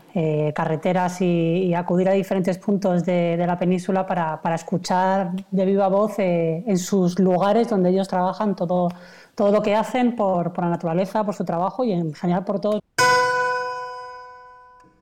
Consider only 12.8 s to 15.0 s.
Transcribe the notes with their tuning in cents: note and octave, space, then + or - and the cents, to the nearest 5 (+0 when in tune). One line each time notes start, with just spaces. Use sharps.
B4 +20 F#5 +0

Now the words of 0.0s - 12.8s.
eh, carreteras y, acudir a diferentes puntos de, la península para, escuchar de viva voz eh, en sus lugares donde ellos trabajan todo, todo lo que hacen por, la naturaleza, por su trabajo y en general por todos